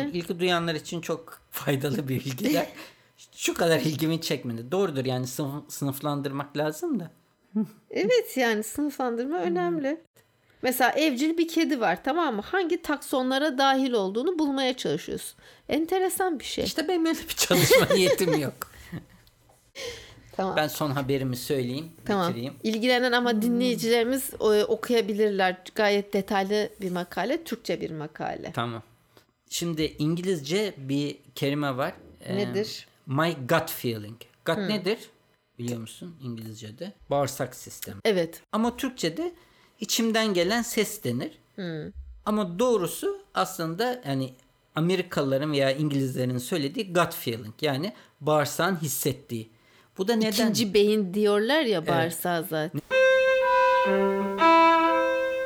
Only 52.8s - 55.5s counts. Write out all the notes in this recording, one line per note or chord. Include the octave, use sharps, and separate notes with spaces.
C5
B4 C5
G3
E4
C5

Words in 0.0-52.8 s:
Anladım. İlgi duyanlar için çok faydalı bir bilgiler. Şu kadar ilgimi çekmedi. Doğrudur yani sınıf, sınıflandırmak lazım da. Evet yani sınıflandırma önemli. Mesela evcil bir kedi var tamam mı? Hangi taksonlara dahil olduğunu bulmaya çalışıyorsun. Enteresan bir şey. İşte benim öyle bir çalışma niyetim yok. Tamam. Ben son haberimi söyleyeyim, Tamam. bitireyim. İlgilenen ama dinleyicilerimiz e, okuyabilirler. Gayet detaylı bir makale, Türkçe bir makale. Tamam. Şimdi İngilizce bir kelime var. Ee, Nedir? My gut feeling. Gut nedir? Biliyor musun İngilizce'de? Bağırsak sistemi. Evet. Ama Türkçe'de içimden gelen ses denir. Ama doğrusu aslında yani Amerikalıların veya İngilizlerin söylediği gut feeling yani bağırsağın hissettiği. Bu da neden? İkinci beyin diyorlar ya bağırsağı zaten.